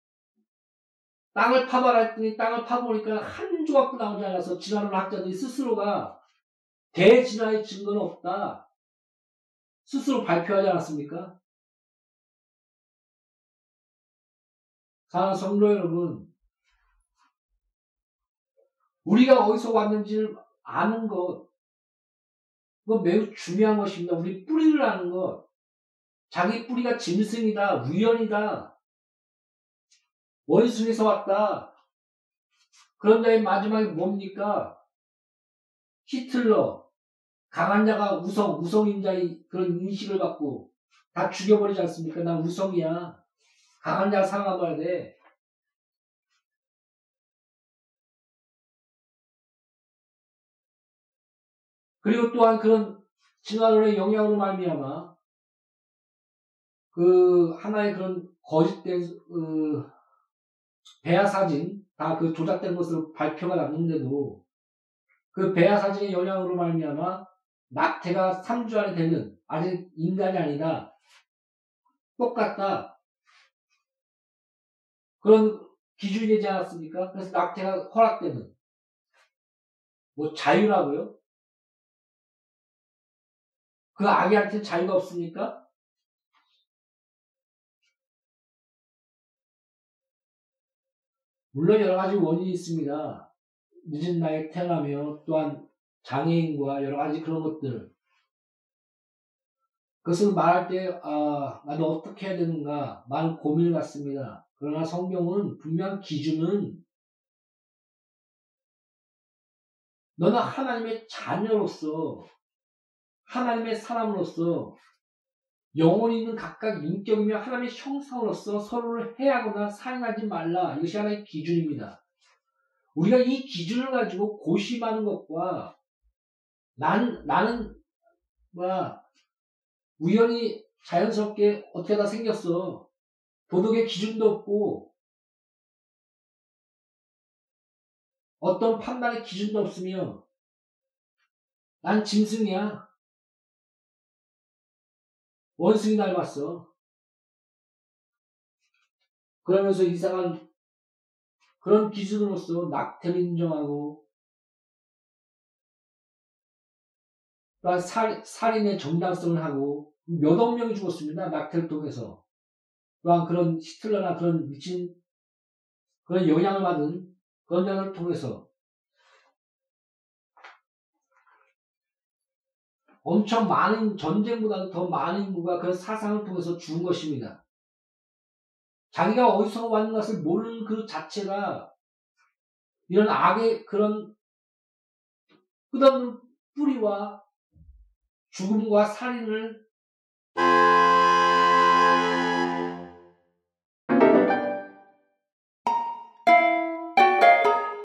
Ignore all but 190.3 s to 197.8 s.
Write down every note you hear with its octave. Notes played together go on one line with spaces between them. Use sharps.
F2 C5 G#5 B5
A#3 C4 C#4 F4
D#4 G4 A4 A#4 E5
G3 B3 D4
D5 G5
A#5
E4 F5
F#4 D5 G5
A#4 C#5 D#5 F5
G#4 A#5